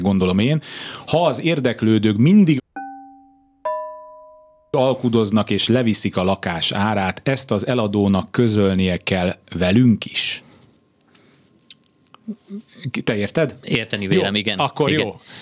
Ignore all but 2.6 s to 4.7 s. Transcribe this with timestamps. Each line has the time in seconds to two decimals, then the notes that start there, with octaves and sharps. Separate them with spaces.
2.76 C#4
3.65 D#5 B5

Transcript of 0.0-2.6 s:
gondolom én. Ha az érdeklődők mindig